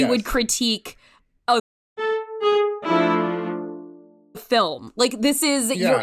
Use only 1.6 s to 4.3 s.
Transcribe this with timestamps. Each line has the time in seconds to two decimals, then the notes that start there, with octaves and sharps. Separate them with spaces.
1.99 A4
2.42 G#4
2.85 F3 A3 D4 E4